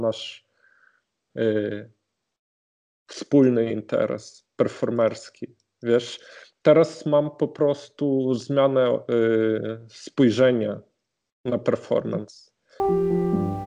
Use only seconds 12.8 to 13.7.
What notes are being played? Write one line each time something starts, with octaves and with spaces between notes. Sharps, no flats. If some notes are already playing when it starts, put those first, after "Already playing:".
Already playing: G4
F3
F3
G2